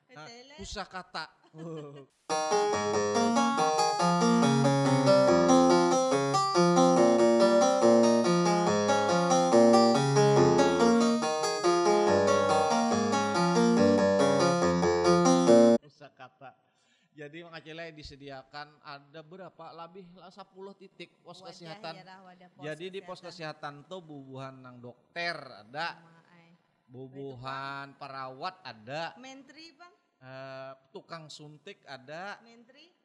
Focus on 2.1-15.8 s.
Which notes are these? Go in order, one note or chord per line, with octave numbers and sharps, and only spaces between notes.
D#3
G#3
G#2
G#2
A#3
C#4
D#3
G#4
F3
A#3
C#3
C#3
C3
G3
F2
C4
F3
C4
C#3
G4
F3
C4
A#2
A#2
G3
C4
A#2
D#4
F3
G#3
G#2
C#4
F3
C4
A#2
G4
C#3
G#3
F2
C#4
A#3
D#4
D#3
G#4
F3
G#3
G2
C#4
D#3
A#3
G#2
C#4
F3
A#3
G2
G2
C#3
F3
F2
F2
F3
C4
A#2